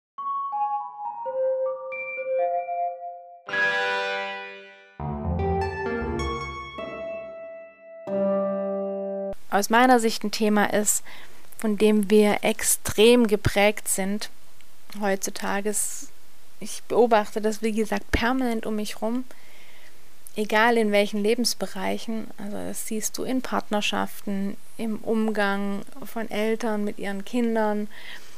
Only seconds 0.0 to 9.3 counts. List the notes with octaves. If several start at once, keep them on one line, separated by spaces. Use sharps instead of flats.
C#6
G#5
B5
A#5
C5
D6
D7
C5
F5
G3 B4 F6 G#6
D2
F2
G4
A5
A#3
C#2
C#6
C#6
E5
G3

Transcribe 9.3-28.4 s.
aus meiner Sicht ein Thema ist, von dem wir extrem geprägt sind heutzutage. Ich beobachte das, wie gesagt, permanent um mich rum, egal in welchen Lebensbereichen. Also das siehst du in Partnerschaften, im Umgang von Eltern mit ihren Kindern,